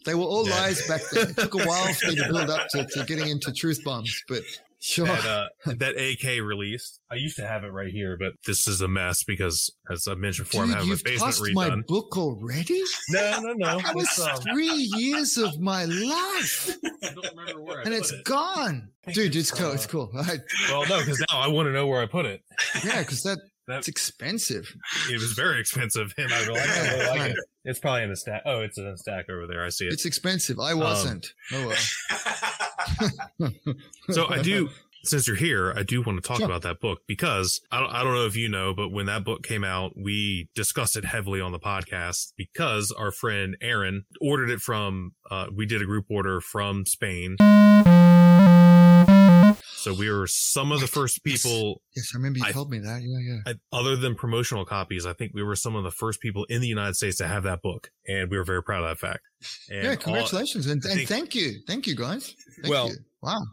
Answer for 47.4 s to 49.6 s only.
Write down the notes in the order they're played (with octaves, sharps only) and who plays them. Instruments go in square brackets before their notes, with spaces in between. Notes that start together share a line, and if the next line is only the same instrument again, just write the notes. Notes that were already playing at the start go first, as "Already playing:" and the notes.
Already playing: [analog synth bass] G#3
F3
G3
F3
G3
F3
G#3